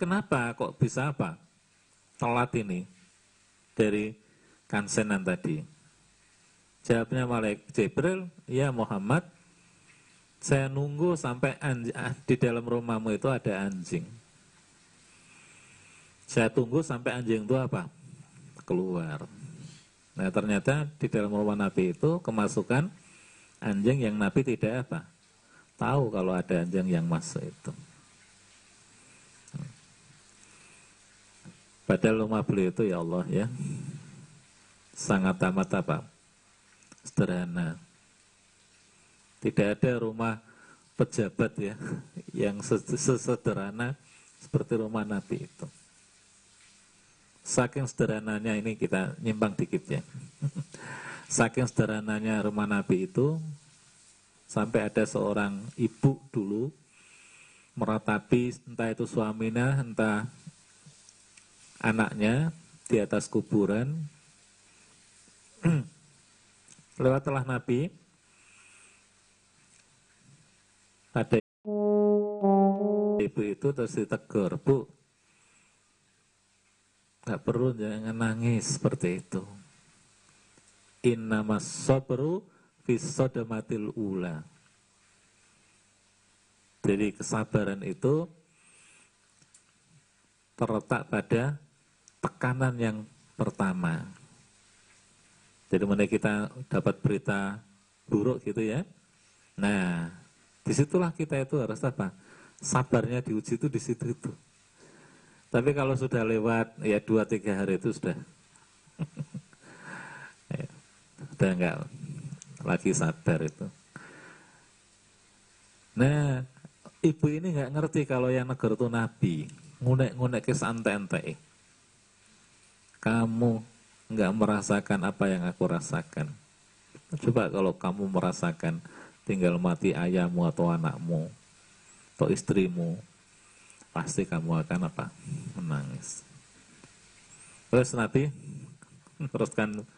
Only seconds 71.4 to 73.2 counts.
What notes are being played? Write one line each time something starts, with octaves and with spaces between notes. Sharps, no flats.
G#3
G3
G#3